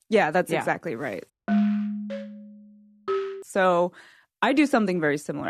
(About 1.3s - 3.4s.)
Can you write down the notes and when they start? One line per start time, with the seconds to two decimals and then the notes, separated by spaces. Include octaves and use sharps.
1.48 G#3
2.10 C#5
3.08 G4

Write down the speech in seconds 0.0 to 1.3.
Yeah, that's yeah. exactly right.